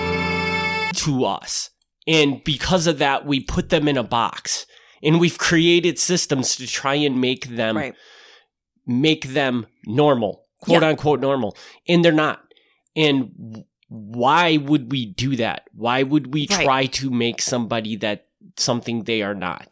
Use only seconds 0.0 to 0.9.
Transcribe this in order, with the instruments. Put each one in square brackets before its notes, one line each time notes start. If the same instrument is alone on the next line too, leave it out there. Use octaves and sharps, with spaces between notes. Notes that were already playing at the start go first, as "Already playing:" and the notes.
Already playing: [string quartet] F2 D3 G3 A4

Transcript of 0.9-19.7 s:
to us. And because of that, we put them in a box and we've created systems to try and make them, right. make them normal, quote yeah. unquote normal. And they're not. And why would we do that? Why would we right. try to make somebody that something they are not?